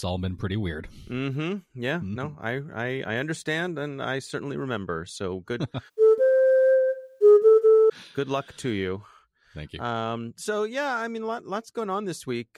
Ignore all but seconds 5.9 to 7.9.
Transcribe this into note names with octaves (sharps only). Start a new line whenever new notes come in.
A4
C5
G#4
A4
A4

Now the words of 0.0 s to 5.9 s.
all been pretty weird. mm-hmm. Yeah. No, I, I I understand, and I certainly remember. So good